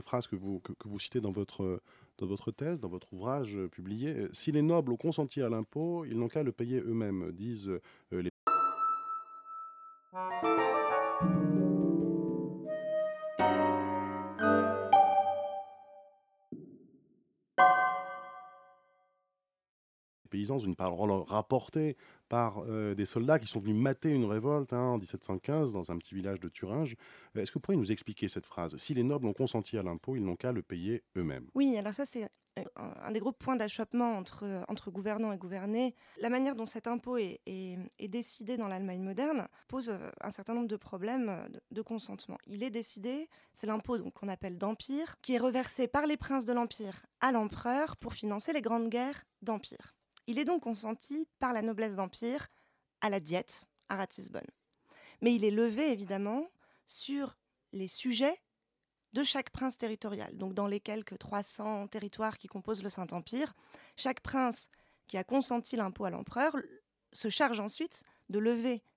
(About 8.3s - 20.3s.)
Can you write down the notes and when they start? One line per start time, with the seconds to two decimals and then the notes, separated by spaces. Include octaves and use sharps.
8.47 E6
10.14 F#3
10.30 F5 A#5
10.43 E4 A4 D6
10.58 C4 A4 A#5 D6
10.74 D5
10.90 C#5 F#5 G#5
11.20 E3 F#3 C4 D#4
11.34 D3 A#4
11.56 G4 C#5
11.81 E4
12.00 E4 A4
12.28 C4
12.65 D#5
13.39 G2 D#4 F#4 C#5 D#5 A#5
14.39 G2 A3 D4 D#6 F#6 G6
14.93 D5 G5
17.58 C#5 F#5 C6 D6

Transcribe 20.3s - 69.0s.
paysans, une parole rapportée par euh, des soldats qui sont venus mater une révolte hein, en 1715 dans un petit village de Thuringe. Est-ce que vous pourriez nous expliquer cette phrase? Si les nobles ont consenti à l'impôt, ils n'ont qu'à le payer eux-mêmes. Oui, alors ça c'est un des gros points d'achoppement entre, gouvernants et gouvernés. La manière dont cet impôt est, est- décidé dans l'Allemagne moderne pose euh, un certain nombre de problèmes euh, de, de consentement. Il est décidé, c'est l'impôt qu'on appelle d'empire, qui est reversé par les princes de l'empire à l'empereur pour financer les grandes guerres d'empire. Il est donc consenti par la noblesse d'empire à la diète à Ratisbonne. Mais il est levé évidemment sur les sujets de chaque prince territorial. Donc dans les quelques 300 territoires qui composent le Saint-Empire, chaque prince qui a consenti l'impôt à l'empereur se charge ensuite de lever